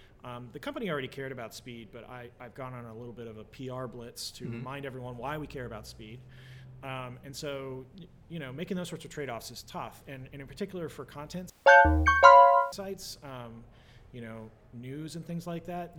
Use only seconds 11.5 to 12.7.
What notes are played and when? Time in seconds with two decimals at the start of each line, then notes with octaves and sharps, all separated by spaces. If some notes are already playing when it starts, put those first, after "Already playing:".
11.66 C#5 F5 A5 F#6 G6 C#7
11.85 D#2
12.06 C#6 G6 C#7
12.23 C#5 F5 B5 C6 F6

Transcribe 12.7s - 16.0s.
sites, um, you know, news and things like that.